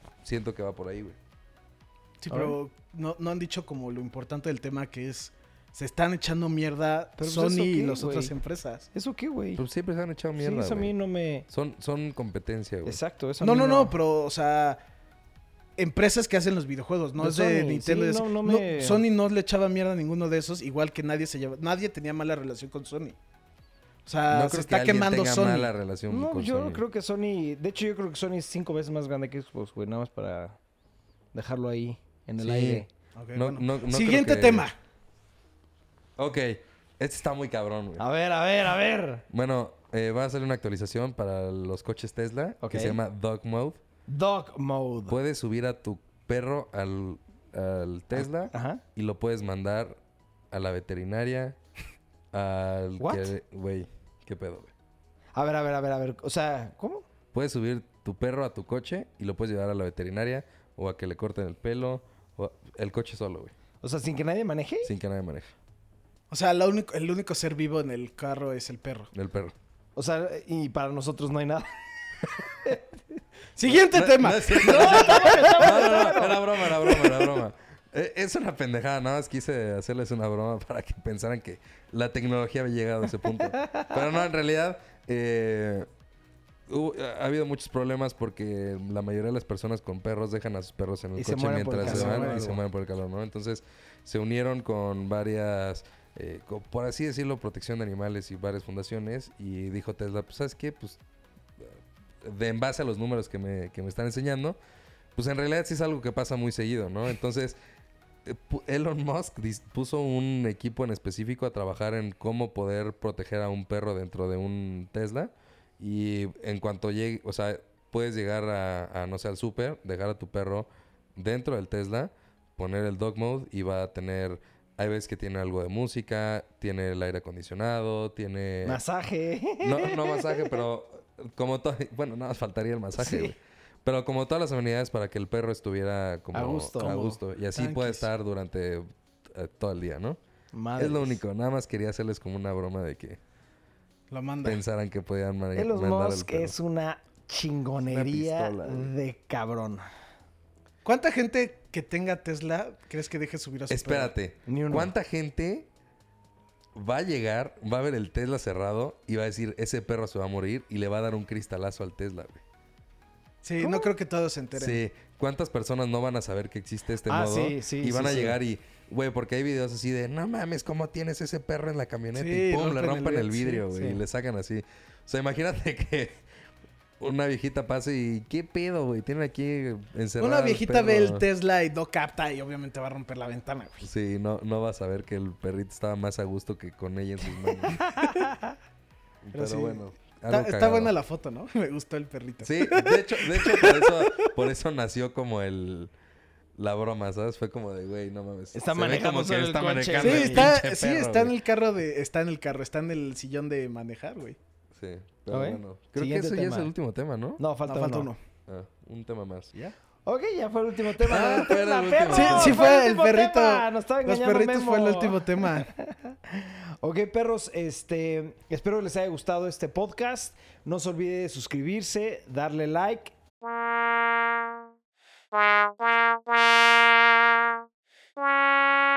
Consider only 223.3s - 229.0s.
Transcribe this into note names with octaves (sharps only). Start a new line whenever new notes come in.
A#3
G#3
A#3
A#3
C#4